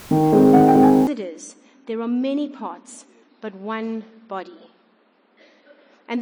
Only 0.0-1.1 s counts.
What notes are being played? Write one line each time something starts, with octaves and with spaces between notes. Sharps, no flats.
D#3
G#3 C4
D#3 F#5
G5
G#3 C4
G#5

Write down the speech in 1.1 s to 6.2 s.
it is, there are many parts, but one body. And